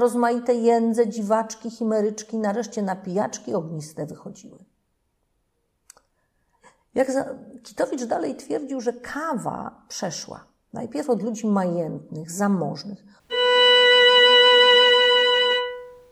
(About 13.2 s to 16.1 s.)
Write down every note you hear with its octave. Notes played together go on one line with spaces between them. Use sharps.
B4 B5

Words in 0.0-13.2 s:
rozmaite jędze, dziwaczki, chimeryczki, nareszcie napijaczki ogniste wychodziły. Jak Kitowicz dalej twierdził, że kawa przeszła najpierw od ludzi majętnych, zamożnych,